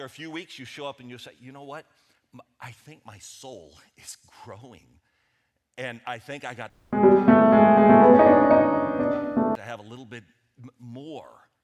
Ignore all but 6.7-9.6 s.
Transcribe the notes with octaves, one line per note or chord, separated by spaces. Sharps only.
G#3
G3
A3
G#3
G#3
A3
B3
C#4
D#4
D4
D4
D#4
D4
A3